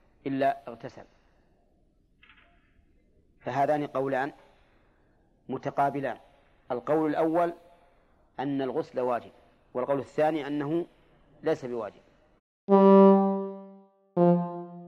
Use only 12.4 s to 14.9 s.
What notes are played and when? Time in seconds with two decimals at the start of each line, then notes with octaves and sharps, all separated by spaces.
12.70 G3
14.17 F3